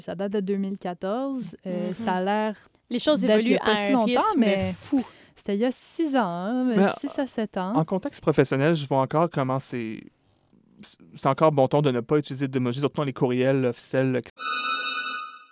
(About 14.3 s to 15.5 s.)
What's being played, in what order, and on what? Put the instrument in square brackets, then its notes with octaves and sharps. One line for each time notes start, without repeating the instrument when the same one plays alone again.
[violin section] D#6 E6 F#6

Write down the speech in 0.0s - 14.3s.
Ça date de 2014. Euh, Mhm. Ça a l'air Les choses évoluent à si un longtemps, rythme mais- fou. C'était il y a six ans, hein, 6 à 7 ans. En contexte professionnel, je vois encore comment c'est. C'est encore bon ton de ne pas utiliser d'emojis, surtout dans les courriels officiels qui